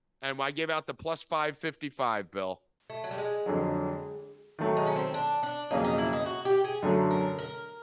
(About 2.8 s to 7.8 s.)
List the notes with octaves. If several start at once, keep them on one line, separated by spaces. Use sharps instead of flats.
A3
F#3
G3
G#3
F2 D3 F#3
D#3 F#3 A3
G#3
C#4
C4
D4
D4
F2 C#3 F#3 A#3 C#4 D#4
D#4
E4
D#4
F#4
G4
G#4
F#2 D3 F#3 A3
A#4
A#4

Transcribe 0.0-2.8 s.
and I gave out the plus 555 bill,